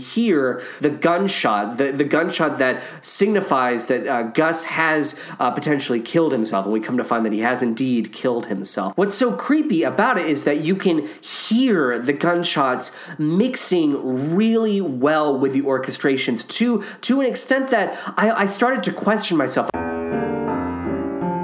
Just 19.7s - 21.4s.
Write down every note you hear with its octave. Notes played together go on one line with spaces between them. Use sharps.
E2
D3 G3 A#3
F2
E3 G3 C#4
F3